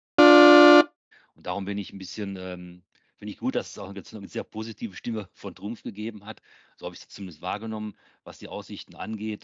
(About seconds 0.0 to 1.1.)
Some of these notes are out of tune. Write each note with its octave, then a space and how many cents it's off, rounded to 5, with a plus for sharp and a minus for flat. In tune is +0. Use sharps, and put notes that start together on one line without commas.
D4 +0 F4 +25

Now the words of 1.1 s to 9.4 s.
Und darum bin ich ein bisschen, ähm, finde ich gut, dass es auch jetzt eine sehr positive Stimme von Trumpf gegeben hat. So habe ich es zumindest wahrgenommen, was die Aussichten angeht.